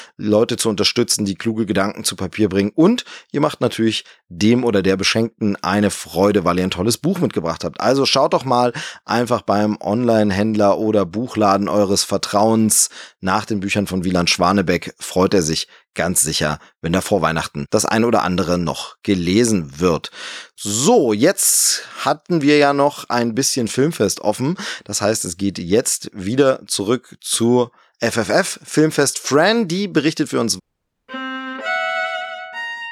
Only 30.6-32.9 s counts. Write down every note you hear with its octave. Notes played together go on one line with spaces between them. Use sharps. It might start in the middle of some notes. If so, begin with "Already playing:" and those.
C4
E5 F#5
A#5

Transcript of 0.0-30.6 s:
Leute zu unterstützen, die kluge Gedanken zu Papier bringen und ihr macht natürlich dem oder der Beschenkten eine Freude, weil ihr ein tolles Buch mitgebracht habt. Also schaut doch mal einfach beim Online-Händler oder Buchladen eures Vertrauens nach den Büchern von Wieland Schwanebeck. Freut er sich ganz sicher, wenn da vor Weihnachten das eine oder andere noch gelesen wird. So, jetzt hatten wir ja noch ein bisschen Filmfest offen. Das heißt, es geht jetzt wieder zurück zur FFF Filmfest Fran, die berichtet für uns